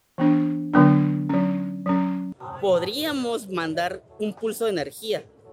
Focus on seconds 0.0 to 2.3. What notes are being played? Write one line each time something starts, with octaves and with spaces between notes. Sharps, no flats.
E3 B3 D4
D3 F#3 B3 D4
F#3 C#4
F#3 C#4